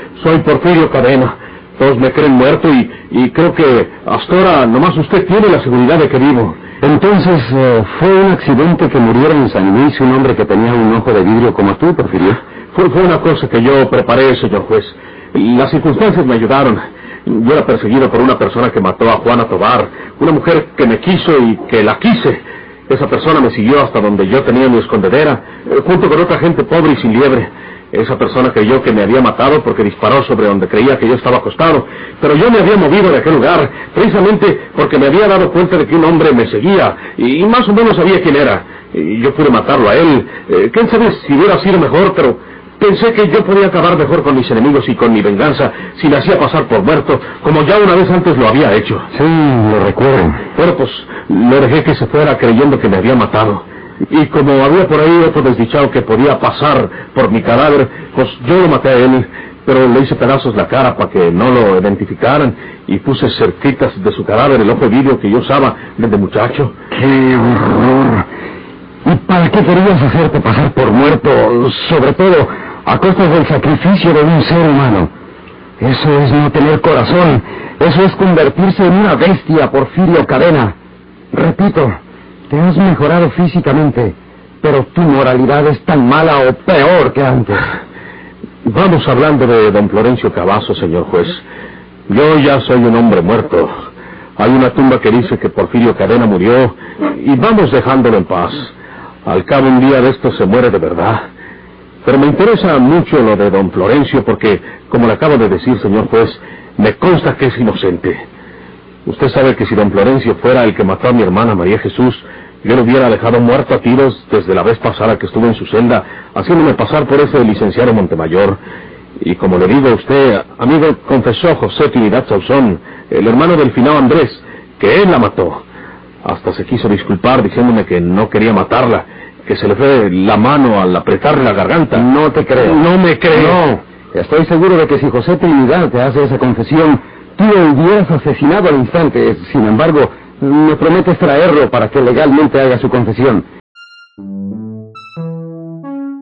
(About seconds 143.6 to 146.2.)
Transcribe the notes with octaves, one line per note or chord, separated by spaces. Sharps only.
F6
G2
A2
E6
E3
C#4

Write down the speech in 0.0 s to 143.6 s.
Soy Porfirio Cadena. Todos me creen muerto y, y creo que hasta ahora nomás usted tiene la seguridad de que vivo. Entonces, eh, ¿fue un accidente que murieron en San Luis un hombre que tenía un ojo de vidrio como tú, Porfirio? Fue, fue una cosa que yo preparé, señor juez. Las circunstancias me ayudaron. Yo era perseguido por una persona que mató a Juana Tobar, una mujer que me quiso y que la quise. Esa persona me siguió hasta donde yo tenía mi escondedera, eh, junto con otra gente pobre y sin liebre. Esa persona creyó que me había matado porque disparó sobre donde creía que yo estaba acostado. Pero yo me había movido de aquel lugar, precisamente porque me había dado cuenta de que un hombre me seguía y, más o menos sabía quién era. Y yo pude matarlo a él. Eh, ¿Quién sabe si hubiera sido mejor? Pero pensé que yo podía acabar mejor con mis enemigos y con mi venganza si me hacía pasar por muerto, como ya una vez antes lo había hecho. Sí, lo recuerdo. Bueno, pues lo dejé que se fuera creyendo que me había matado. Y como había por ahí otro desdichado que podía pasar por mi cadáver, pues yo lo maté a él, pero le hice pedazos la cara para que no lo identificaran y puse cerquitas de su cadáver el ojo vidrio que yo usaba desde muchacho. ¡Qué horror! ¿Y para qué querías hacerte pasar por muerto, sobre todo a costas del sacrificio de un ser humano? Eso es no tener corazón, eso es convertirse en una bestia, Porfirio Cadena. Repito, te has mejorado físicamente, pero tu moralidad es tan mala o peor que antes. Vamos hablando de don Florencio Cavazo, señor juez. Yo ya soy un hombre muerto. Hay una tumba que dice que Porfirio Cadena murió y vamos dejándolo en paz. Al cabo un día de esto se muere de verdad. Pero me interesa mucho lo de don Florencio porque, como le acabo de decir, señor juez, me consta que es inocente. Usted sabe que si don Florencio fuera el que mató a mi hermana María Jesús, yo lo hubiera dejado muerto a tiros desde la vez pasada que estuve en su celda, haciéndome pasar por ese licenciado Montemayor. Y como le digo a usted, amigo, confesó José Trinidad Sauzón, el hermano del finado Andrés, que él la mató. Hasta se quiso disculpar diciéndome que no quería matarla, que se le fue la mano al apretarle la garganta. No te creo. No me creo. No, estoy seguro de que si José Trinidad te hace esa confesión, tú lo hubieras asesinado al instante. Sin embargo, me prometes traerlo para que legalmente haga su confesión.